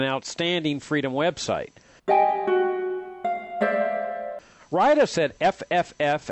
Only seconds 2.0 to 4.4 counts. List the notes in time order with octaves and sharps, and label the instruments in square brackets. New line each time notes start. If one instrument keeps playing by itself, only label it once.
[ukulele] G4 D#5 G5 G#5
F#4
F5
C5 D5 E5 F5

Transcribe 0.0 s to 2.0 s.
outstanding freedom website.